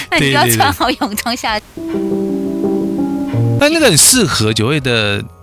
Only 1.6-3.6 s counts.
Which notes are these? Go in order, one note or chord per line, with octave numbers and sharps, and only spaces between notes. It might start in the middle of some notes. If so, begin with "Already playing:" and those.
E4
G3
G3
C#4
E4
G3
G3
C#4
D4
A#2